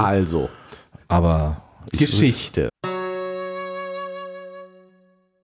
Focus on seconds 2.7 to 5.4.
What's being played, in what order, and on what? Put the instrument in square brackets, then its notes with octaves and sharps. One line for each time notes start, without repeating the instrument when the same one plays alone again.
[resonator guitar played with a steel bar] F#3 [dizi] C#5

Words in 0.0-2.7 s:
Also, Aber ich- Geschichte.